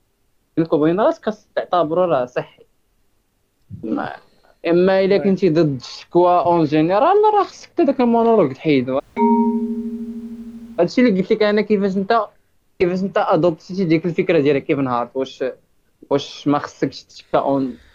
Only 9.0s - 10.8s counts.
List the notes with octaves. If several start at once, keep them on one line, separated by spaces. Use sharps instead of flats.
A3 A#3 G#4 A#5